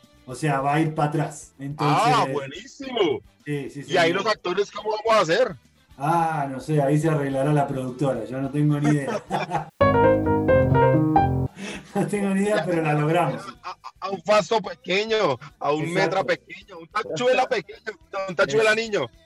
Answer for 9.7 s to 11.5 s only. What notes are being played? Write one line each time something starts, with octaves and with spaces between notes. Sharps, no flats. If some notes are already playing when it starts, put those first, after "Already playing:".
G#1 C#5
A#4
D#3 C5
G#1 A#4
F1 C5
C3 A#4
C5
D#3
F1 G5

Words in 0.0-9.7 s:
O sea, va a ir para atrás. Entonces, ah, buenísimo. sí, sí, sí. Y ahí los actores, ¿cómo vamos a hacer? Ah, no sé, ahí se arreglará la productora, yo no tengo ni idea.